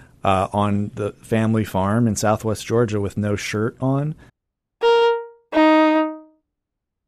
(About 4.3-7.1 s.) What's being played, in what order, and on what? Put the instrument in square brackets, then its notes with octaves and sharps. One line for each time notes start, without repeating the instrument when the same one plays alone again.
[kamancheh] A#4
D#4